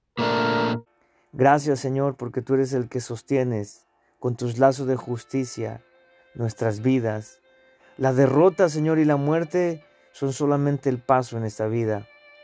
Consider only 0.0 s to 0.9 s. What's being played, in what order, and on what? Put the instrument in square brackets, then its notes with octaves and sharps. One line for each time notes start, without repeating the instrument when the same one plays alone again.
[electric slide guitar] A#2 A3 D4 [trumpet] A#4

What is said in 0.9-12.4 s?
Gracias Señor porque tú eres el que sostienes con tus lazos de justicia nuestras vidas. La derrota Señor y la muerte son solamente el paso en esta vida.